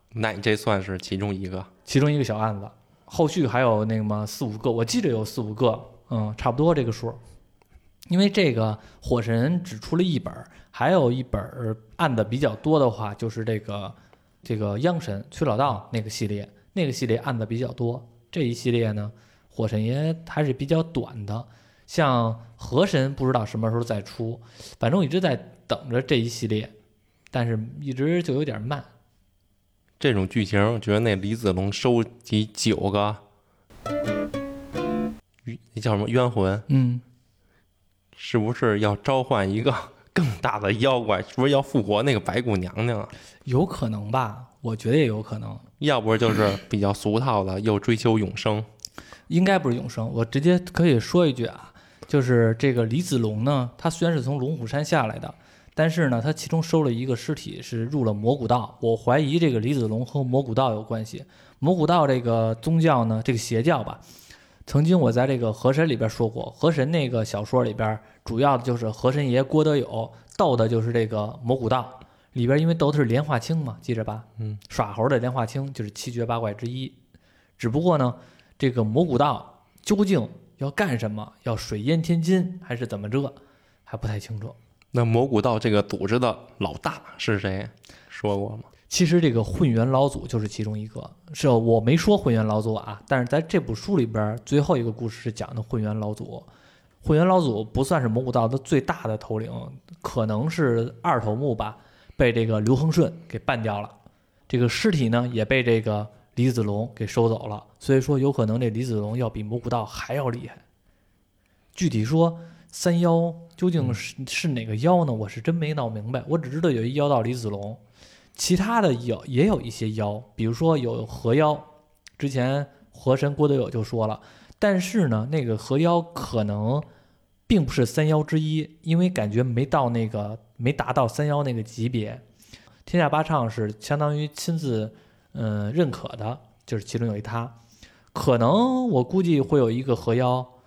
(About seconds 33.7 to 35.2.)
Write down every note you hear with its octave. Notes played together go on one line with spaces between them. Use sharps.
D4 E5
E3 G#3 D4
C#4
D2 E3 F4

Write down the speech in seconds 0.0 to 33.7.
那你这算是其中一个，其中一个小案子。后续还有那个么四五个，我记得有四五个，嗯，差不多这个数。因为这个火神只出了一本，还有一本案子比较多的话，就是这个这个央神崔老道那个系列，那个系列案子比较多。这一系列呢，火神爷还是比较短的。像河神不知道什么时候再出，反正我一直在等着这一系列，但是一直就有点慢。这种剧情，我觉得那李子龙收集九个，